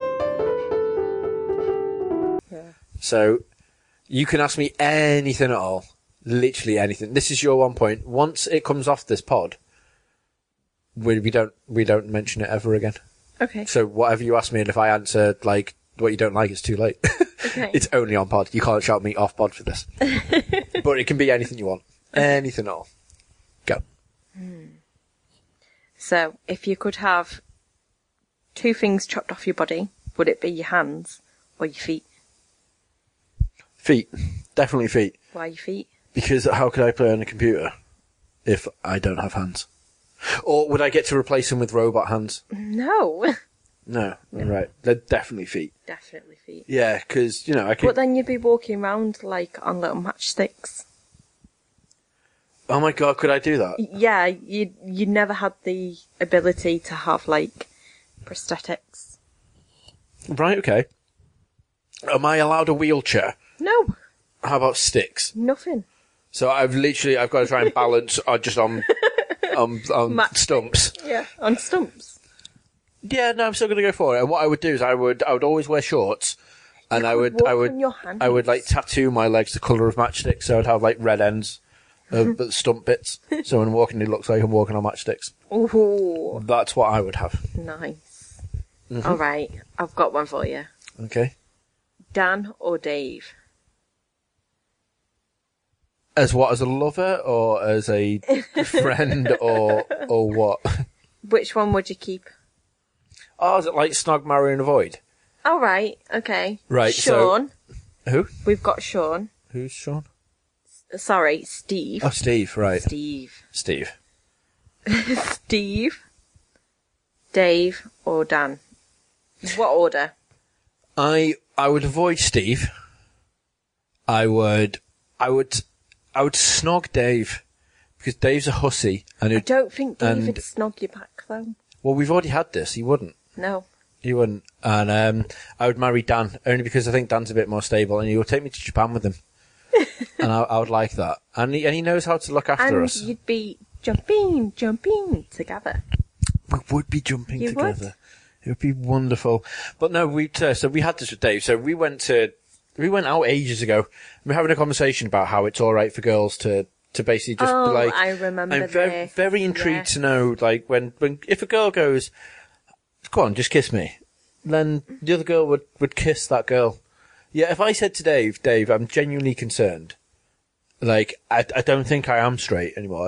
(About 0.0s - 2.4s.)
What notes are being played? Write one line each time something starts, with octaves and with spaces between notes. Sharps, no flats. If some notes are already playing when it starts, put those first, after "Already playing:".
Already playing: C5
D5
A4
B4
A4
G4
A4
G4
A4
G4
F#4
E4
F#4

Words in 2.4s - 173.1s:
Yeah. So you can ask me anything at all. Literally anything. This is your one point. Once it comes off this pod, we, we don't, we don't mention it ever again. Okay. So whatever you ask me, and if I answer like what you don't like, it's too late. Okay. it's only on pod. You can't shout me off pod for this. but it can be anything you want. Anything at all. Go. So, if you could have two things chopped off your body, would it be your hands or your feet? Feet. Definitely feet. Why your feet? Because how could I play on a computer if I don't have hands? Or would I get to replace them with robot hands? No. No. Right. They're definitely feet. Definitely feet. Yeah, because, you know, I could. But then you'd be walking around like on little matchsticks. Oh my god, could I do that? Yeah, you you never had the ability to have like prosthetics. Right, okay. Am I allowed a wheelchair? No, How about sticks? nothing. So I've literally, I've got to try and balance uh, just on, on, on stumps. Yeah, on stumps. Yeah, no, I'm still going to go for it. And what I would do is I would, I would always wear shorts, and I would, I would, on your hands. I would like tattoo my legs the colour of matchsticks, so I'd have like red ends of stump bits. So when walking, it looks like I'm walking on matchsticks. Ooh, That's what I would have. nice. Mm-hmm. All right, I've got one for you. Okay. Dan or Dave? As what? As a lover or as a friend or or what? Which one would you keep? Oh, is it like snog, marry, and avoid? All right, okay. Right, so- Sean. Who? We've got Sean. Who's Sean? Sorry, Steve. Oh, Steve. Right, Steve. Steve. Steve, Dave, or Dan? What order? I I would avoid Steve. I would I would I would snog Dave because Dave's a hussy and I don't think Dave And- would snog you back though. well we've already had this. He wouldn't. No. He wouldn't. And um, I would marry Dan only because I think Dan's a bit more stable and he would take me to Japan with him. and I, I would like that. And he, and he knows how to look after And us. you'd be jumping, jumping together. we would be jumping You would? together. It would be wonderful. But no, we uh, so we had this with Dave. So we went to we went out ages ago. We are having a conversation about how it's all right for girls to to basically just Oh, be like. I remember I'm very this. very intrigued Yeah. to know like when when if a girl goes, "Go on, just kiss me," then the other girl would would kiss that girl. Yeah, if I said to Dave, Dave, I'm genuinely concerned. Like, I, I don't think I am straight anymore.